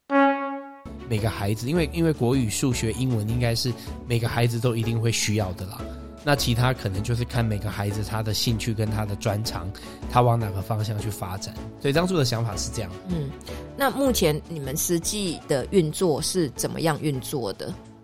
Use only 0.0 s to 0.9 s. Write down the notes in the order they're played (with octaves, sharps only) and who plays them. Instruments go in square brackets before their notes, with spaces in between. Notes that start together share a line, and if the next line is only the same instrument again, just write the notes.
[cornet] C#4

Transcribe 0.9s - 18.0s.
每个孩子，因为因为国语、数学、英文应该是每个孩子都一定会需要的啦。那其他可能就是看每个孩子他的兴趣跟他的专长，他往哪个方向去发展。所以当初的想法是这样。嗯，那目前你们实际的运作是怎么样运作的？